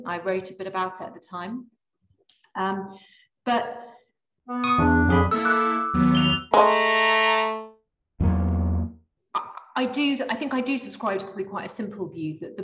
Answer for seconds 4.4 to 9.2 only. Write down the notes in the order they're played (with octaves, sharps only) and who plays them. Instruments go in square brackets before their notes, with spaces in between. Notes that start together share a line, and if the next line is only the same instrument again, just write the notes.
[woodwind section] B3
[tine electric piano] C#6 D#6
[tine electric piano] E2 [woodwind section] D4
[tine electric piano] F2 G#4 B5
[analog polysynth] A#3 E4 A4 [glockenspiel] E6
[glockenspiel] D6 E6 F#6
[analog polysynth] D#2 F#3 B3
[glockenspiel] F7 G7
[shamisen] G#3 [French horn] A3 [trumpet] A#5
[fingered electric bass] E2 F#3 A#3